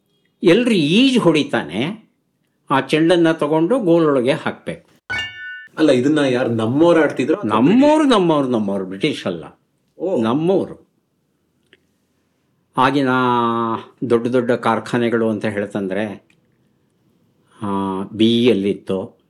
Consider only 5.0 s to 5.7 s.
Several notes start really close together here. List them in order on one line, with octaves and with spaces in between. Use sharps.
F#6 C#7 A6 F7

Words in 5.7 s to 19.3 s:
ಅಲ್ಲ ಇದನ್ನ ಯಾರು ನಮ್ಮವ್ರು ಆಡ್ತಿದ್ರು ನಮ್ಮವರು ನಮ್ಮವ್ರು ನಮ್ಮವ್ರು ಬ್ರಿಟಿಷ್ ಅಲ್ಲ. ನಮ್ಮವರು. ಆಗಿನ ದೊಡ್ಡ ದೊಡ್ಡ ಕಾರ್ಖಾನೆಗಳು ಅಂತ ಹೇಳ್ತಂದರೆ ಬಿ ಇತ್ತು